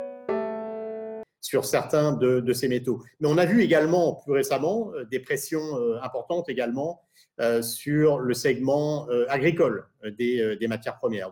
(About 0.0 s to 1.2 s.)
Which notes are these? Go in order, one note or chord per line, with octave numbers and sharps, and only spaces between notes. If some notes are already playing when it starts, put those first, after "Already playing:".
Already playing: B3 C#5
A3 G4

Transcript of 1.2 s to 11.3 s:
sur certains de, de, ces métaux. Mais on a vu également plus récemment des pressions importantes également sur le segment agricole des, des, matières premières.